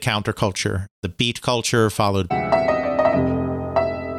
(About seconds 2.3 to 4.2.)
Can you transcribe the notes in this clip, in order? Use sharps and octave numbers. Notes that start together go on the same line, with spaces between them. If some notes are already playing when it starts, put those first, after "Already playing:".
Already playing: D2 C3 F3 G#3 E5 F#5
E5
D#5
D5
D#5
E5
F1 F2 C3 D#5
E5